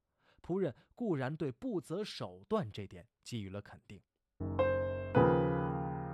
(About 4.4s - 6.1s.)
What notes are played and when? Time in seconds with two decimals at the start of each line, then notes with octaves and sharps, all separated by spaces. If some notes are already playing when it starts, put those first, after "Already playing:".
Already playing: F#1 F#2 D#3
4.59 C5
5.15 D#2 C#3 F3 A#3 B4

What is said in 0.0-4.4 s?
仆人固然对不择手段这点给予了肯定，